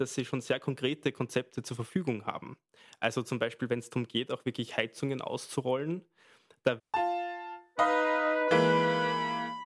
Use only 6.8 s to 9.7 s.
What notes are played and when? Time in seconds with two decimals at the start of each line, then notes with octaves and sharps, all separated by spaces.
6.94 F4 A5
7.79 D#4 B4 D#5 F5 B5
8.51 E3 G#3 A#3 B5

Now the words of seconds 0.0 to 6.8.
dass sie schon sehr konkrete Konzepte zur Verfügung haben. Also zum Beispiel, wenn es darum geht, auch wirklich Heizungen auszurollen, da